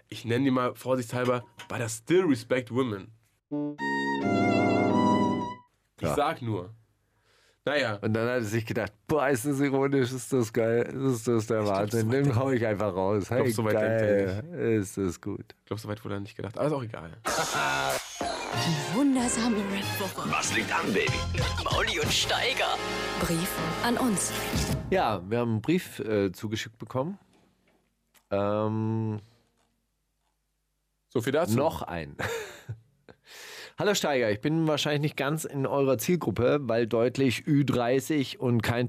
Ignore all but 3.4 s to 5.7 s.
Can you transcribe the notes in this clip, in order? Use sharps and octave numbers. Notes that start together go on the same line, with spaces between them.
D3
C#2 A#5
G#2 B2 G3 F5
E1 B5